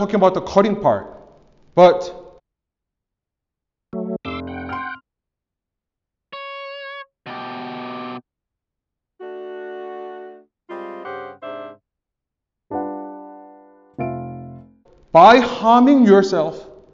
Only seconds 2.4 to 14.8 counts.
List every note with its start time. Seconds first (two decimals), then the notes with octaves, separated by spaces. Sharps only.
3.93 F#3 A3
4.25 F1 C6 D6 E6
4.47 F#5 G5
4.69 C6 F6
6.33 C#5
7.26 B2 G4
9.21 A3 D4 F#4
10.69 G3 G#3 C4 F4
11.04 G2 C#3 G4 C5 F#5
11.43 G#2 C3 D4 C5 E5
12.70 G3 D4 F4 B4 F#5
13.99 F1 F4 E5 D7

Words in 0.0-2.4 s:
talking about the cutting part. But